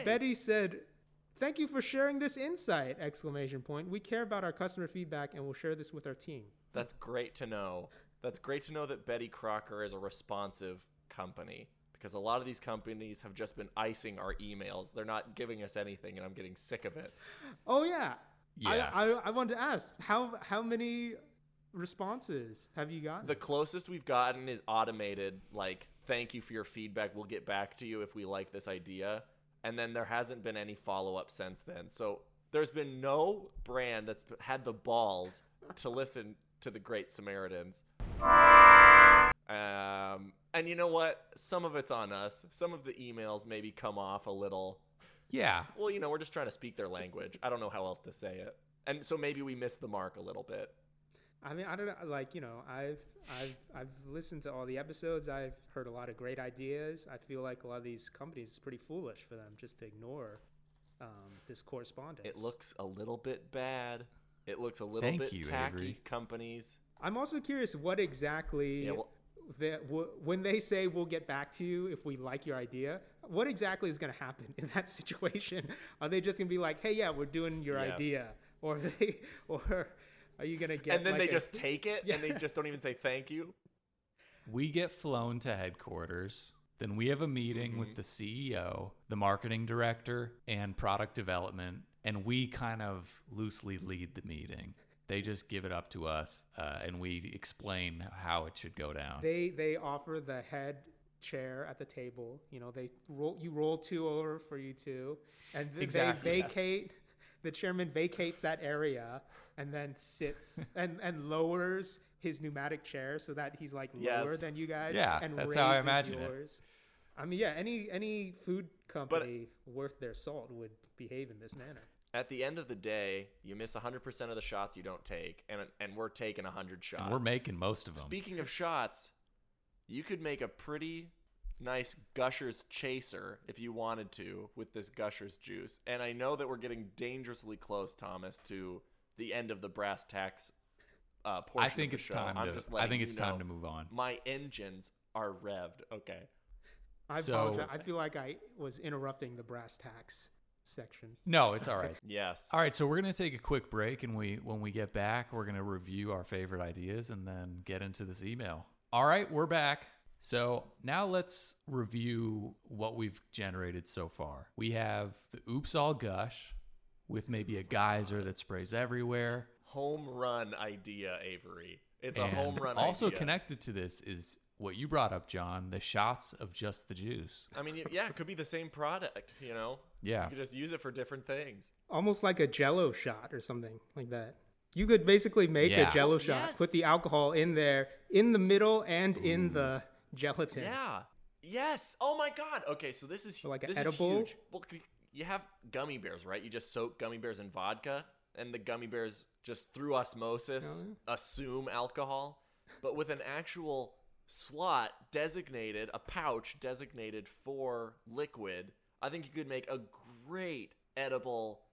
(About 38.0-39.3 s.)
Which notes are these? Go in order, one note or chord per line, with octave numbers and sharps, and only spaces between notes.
B3 D4 E4 A#4 D5 C6